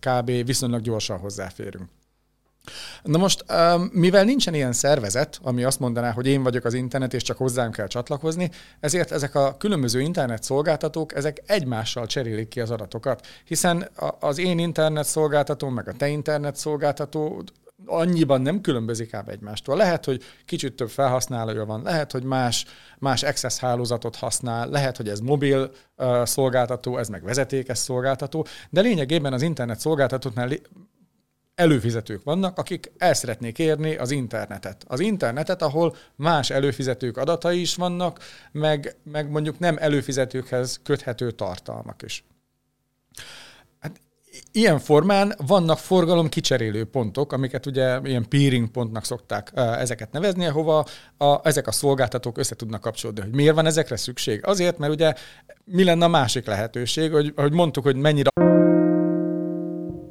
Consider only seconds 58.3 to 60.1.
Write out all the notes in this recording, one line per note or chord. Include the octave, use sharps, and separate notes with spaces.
F3 D#4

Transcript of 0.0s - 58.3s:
kb. viszonylag gyorsan hozzáférünk. Na most, mivel nincsen ilyen szervezet, ami azt mondaná, hogy én vagyok az internet, és csak hozzám kell csatlakozni, ezért ezek a különböző internet szolgáltatók, ezek egymással cserélik ki az adatokat, hiszen az én internet szolgáltatóm, meg a te internet szolgáltató annyiban nem különbözik ám egymástól. Lehet, hogy kicsit több felhasználója van, lehet, hogy más, más access hálózatot használ, lehet, hogy ez mobil uh, szolgáltató, ez meg vezetékes szolgáltató, de lényegében az internet szolgáltatóknál előfizetők vannak, akik el szeretnék érni az internetet. Az internetet, ahol más előfizetők adatai is vannak, meg, meg mondjuk nem előfizetőkhez köthető tartalmak is ilyen formán vannak forgalom kicserélő pontok, amiket ugye ilyen peering pontnak szokták ezeket nevezni, ahova a, ezek a szolgáltatók össze tudnak kapcsolódni. Hogy miért van ezekre szükség? Azért, mert ugye mi lenne a másik lehetőség, hogy, hogy mondtuk, hogy mennyire